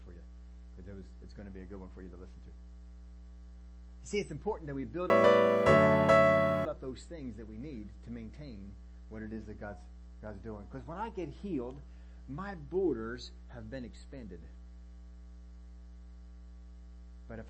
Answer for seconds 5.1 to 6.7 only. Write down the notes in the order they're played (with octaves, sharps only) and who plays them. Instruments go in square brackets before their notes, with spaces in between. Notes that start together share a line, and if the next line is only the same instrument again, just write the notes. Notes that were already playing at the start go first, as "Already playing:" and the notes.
Already playing: [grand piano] A2 G3 B3 B4 C#5 D5 E5
B4 D5
F#2 D3 A3 C#5 E5
C#5 E5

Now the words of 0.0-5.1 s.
for you because it was it's going to be a good one for you to listen to. See, it's important that we build